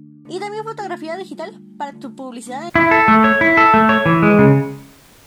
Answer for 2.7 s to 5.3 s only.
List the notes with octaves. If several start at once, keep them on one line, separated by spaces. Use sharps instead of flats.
E4
A4
A3
C#5
E4
A4
A3
C#5
E3
G#3
C#3